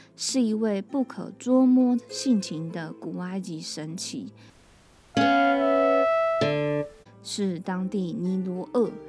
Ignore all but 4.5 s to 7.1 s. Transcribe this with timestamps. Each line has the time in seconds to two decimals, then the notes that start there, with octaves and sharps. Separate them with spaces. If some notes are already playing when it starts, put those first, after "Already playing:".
5.17 B3 C#4 F5
5.59 E5
6.41 D3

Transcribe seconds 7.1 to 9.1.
是当地尼罗鳄